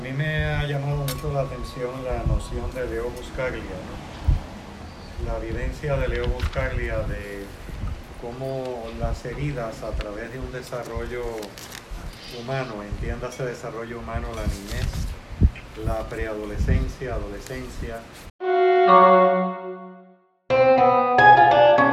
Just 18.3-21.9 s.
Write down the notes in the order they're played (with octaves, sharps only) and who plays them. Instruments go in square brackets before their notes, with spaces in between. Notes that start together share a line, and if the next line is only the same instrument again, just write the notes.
[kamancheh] F#4 F5
[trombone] F#3 [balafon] C#6 D6
[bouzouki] C4
B3
G#5
F4
D4
C#4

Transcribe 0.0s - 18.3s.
mí me ha llamado mucho la atención la noción de Leo Buscaglia, la evidencia de Leo Buscaglia de cómo las heridas a través de un desarrollo humano, entiéndase desarrollo humano, la niñez, la preadolescencia, adolescencia,